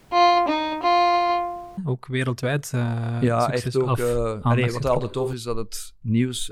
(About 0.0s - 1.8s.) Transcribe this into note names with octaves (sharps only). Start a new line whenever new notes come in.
F4
D#4
F4